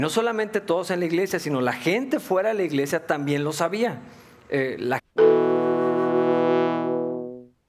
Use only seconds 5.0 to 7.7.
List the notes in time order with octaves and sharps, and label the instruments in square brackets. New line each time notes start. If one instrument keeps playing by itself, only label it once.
[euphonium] B2 [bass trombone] E3 [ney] F#4 [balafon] A4